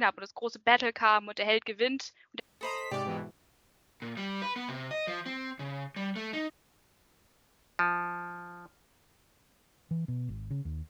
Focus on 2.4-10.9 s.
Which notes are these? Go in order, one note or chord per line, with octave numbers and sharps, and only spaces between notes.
A4 C5 D#5 A#5 B5 D#6
B6
G#2 C3 G4 D5 D6
G#2 B2 E3
A#2
G3
B4
B3
C3
D#5
F3
C4
C#3
G3
A3
D#4
F3
E3
B2
G#1
C#3
D#2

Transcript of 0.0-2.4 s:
habe und das große Battle kam und der Held gewinnt und